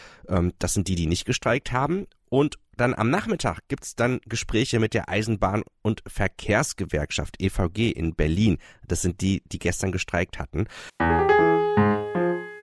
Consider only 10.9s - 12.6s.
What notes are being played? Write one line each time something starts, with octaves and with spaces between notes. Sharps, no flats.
E2
G#4
G4
G#4
E3
G#2
F3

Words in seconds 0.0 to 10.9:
Ähm, das sind die, die nicht gestreikt haben. Und dann am Nachmittag gibt's dann Gespräche mit der Eisenbahn- und Verkehrsgewerkschaft EVG in Berlin. Das sind die, die gestern gestreikt hatten.